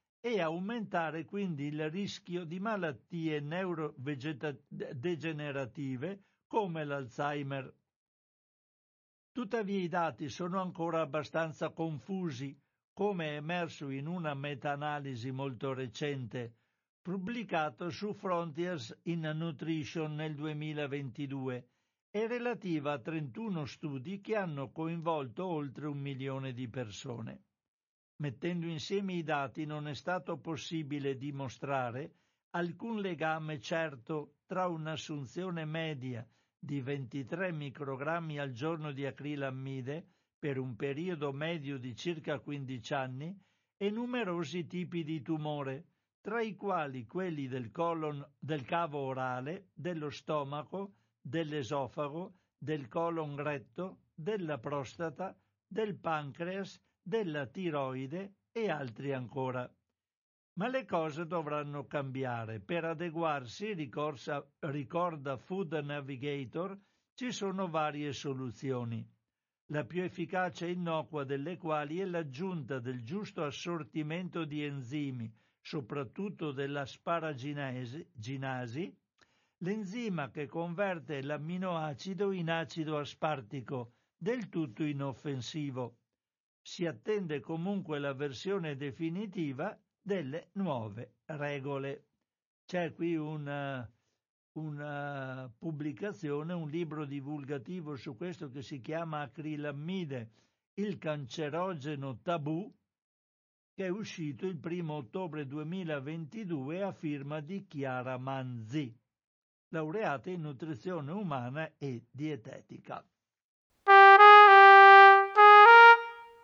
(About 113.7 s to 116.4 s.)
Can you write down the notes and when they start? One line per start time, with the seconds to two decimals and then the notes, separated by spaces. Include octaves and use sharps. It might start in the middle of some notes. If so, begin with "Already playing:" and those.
113.88 G4
114.18 G#4
114.47 G4
115.37 G#4
115.66 A#4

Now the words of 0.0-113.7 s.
e aumentare quindi il rischio di malattie neurodegenerative come l'Alzheimer. Tuttavia i dati sono ancora abbastanza confusi, come è emerso in una meta-analisi molto recente, pubblicato su Frontiers in Nutrition nel 2022 e relativa a 31 studi che hanno coinvolto oltre un milione di persone. Mettendo insieme i dati non è stato possibile dimostrare alcun legame certo tra un'assunzione media di 23 microgrammi al giorno di acrilammide per un periodo medio di circa 15 anni e numerosi tipi di tumore, tra i quali quelli del colon, del cavo orale, dello stomaco, dell'esofago, del colon retto, della prostata, del pancreas della tiroide e altri ancora. Ma le cose dovranno cambiare. Per adeguarsi, ricorsa, ricorda Food Navigator, ci sono varie soluzioni. La più efficace e innocua delle quali è l'aggiunta del giusto assortimento di enzimi, soprattutto dell'asparaginasi, l'enzima che converte l'amminoacido in acido aspartico, del tutto inoffensivo si attende comunque la versione definitiva delle nuove regole. C'è qui una, una pubblicazione, un libro divulgativo su questo che si chiama Acrilammide, il cancerogeno tabù, che è uscito il primo ottobre 2022 a firma di Chiara Manzi, laureata in nutrizione umana e dietetica.